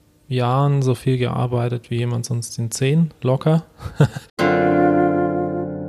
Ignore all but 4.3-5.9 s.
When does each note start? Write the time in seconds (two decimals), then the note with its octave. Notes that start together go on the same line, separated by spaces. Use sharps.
4.39 F#2 D3 C4 F4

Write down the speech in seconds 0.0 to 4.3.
Jahren so viel gearbeitet wie jemand sonst in zehn, locker.